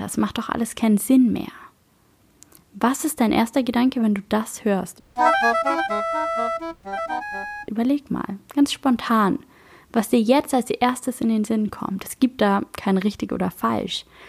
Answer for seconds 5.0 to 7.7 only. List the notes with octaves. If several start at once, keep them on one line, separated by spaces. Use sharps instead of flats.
B3 D#4
E5
G5
A#3 G#5
E5
C#4 E4 E5
G5
G#3 E5
D#4
A#3
E4
G3
G5
E5
B3 D#4 G5
G#5
G3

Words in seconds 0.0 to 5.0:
Es macht doch alles keinen Sinn mehr. Was ist dein erster Gedanke, wenn du das hörst?